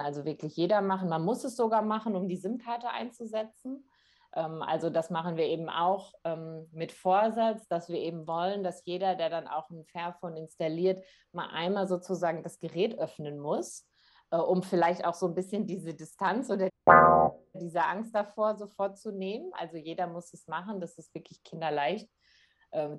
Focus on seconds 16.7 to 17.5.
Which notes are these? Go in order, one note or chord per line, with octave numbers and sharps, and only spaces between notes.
D#2 F3 B3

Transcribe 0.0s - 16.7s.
also wirklich jeder machen. Man muss es sogar machen, um die SIM-Karte einzusetzen. Ähm, also das machen wir eben auch ähm, mit Vorsatz, dass wir eben wollen, dass jeder, der dann auch ein Fairphone installiert, mal einmal sozusagen das Gerät öffnen muss, äh, um vielleicht auch so ein bisschen diese Distanz oder